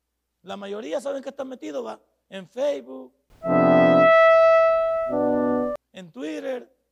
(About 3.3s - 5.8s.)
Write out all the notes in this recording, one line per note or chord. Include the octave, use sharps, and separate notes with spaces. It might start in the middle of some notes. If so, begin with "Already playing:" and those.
F2 C3 F3 B3 D4 E5
B2 B3 D4 D5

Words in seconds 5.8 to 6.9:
en Twitter,